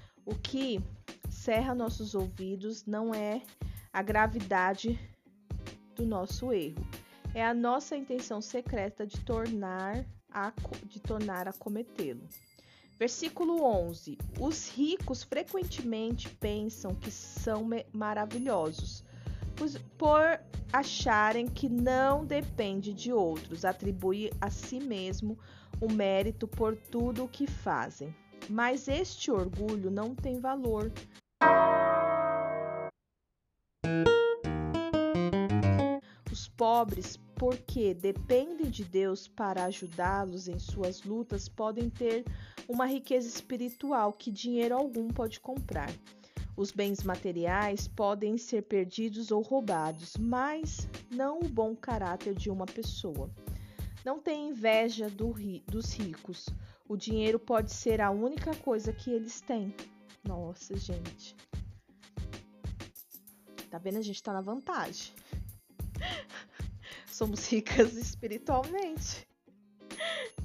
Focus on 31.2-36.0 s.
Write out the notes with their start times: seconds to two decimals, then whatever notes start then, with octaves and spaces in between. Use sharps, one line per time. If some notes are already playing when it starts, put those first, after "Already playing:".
31.41 F#2 D#3 D#4 E4
33.84 E3
34.06 A#4
34.44 D#2
34.74 E4
34.94 D#4
35.15 F3
35.33 G3
35.49 G#2
35.63 G2
35.79 C#4